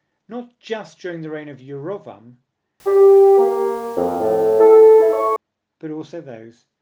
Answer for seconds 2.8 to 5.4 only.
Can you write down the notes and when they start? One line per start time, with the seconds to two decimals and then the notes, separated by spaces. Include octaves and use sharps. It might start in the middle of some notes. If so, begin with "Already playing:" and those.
2.86 G4
3.38 A#3
3.97 F2
4.21 A2
4.60 A4
5.00 E4
5.13 C#6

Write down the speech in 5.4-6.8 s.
but also those